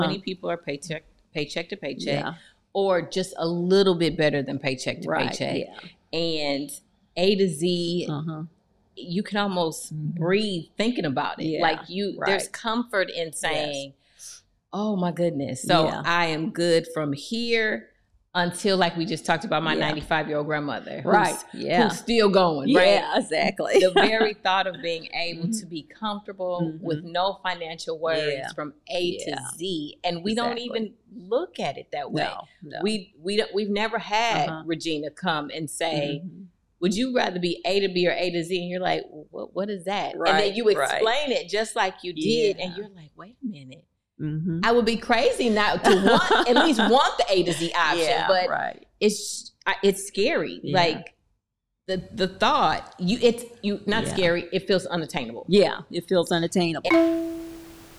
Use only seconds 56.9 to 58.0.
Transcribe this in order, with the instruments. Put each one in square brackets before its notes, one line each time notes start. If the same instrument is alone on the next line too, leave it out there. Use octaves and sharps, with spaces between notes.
[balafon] E4 E5